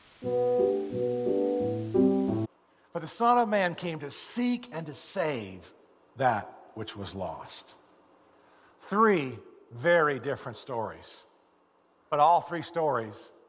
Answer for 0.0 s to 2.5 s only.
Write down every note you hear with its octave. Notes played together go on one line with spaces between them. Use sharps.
B2 B3
A3 D4 G4
B2 B3
A3 D4 G4
A2
G3 C4 G4
A2